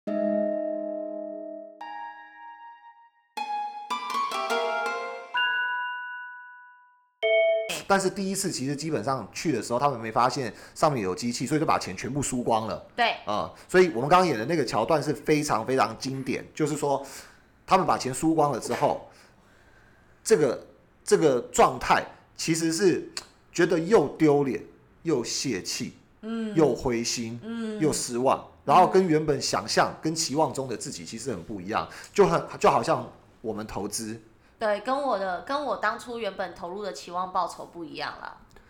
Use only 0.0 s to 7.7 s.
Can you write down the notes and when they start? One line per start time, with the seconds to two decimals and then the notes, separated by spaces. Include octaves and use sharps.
0.07 G#3 D#4 D#5 E5
1.81 G#5 A#5
3.37 G#5
3.90 B5 D6
4.10 C6 C#6
4.31 G4 E5
4.50 G#4 A#4 E5 F5
4.86 C5
5.34 B5 F#6 G#6 F7
7.23 A4 E5 C#7 G7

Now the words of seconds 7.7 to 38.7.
但是第一次其实基本上去的时候，他们没发现上面有机器，所以就把钱全部输光了。对，啊，所以我们刚刚演的那个桥段是非常非常经典，就是说他们把钱输光了之后，这个这个状态其实是觉得又丢脸又泄气。嗯，又灰心，嗯，又失望，然后跟原本想象、跟期望中的自己其实很不一样，就很就好像我们投资，对，跟我的跟我当初原本投入的期望报酬不一样了。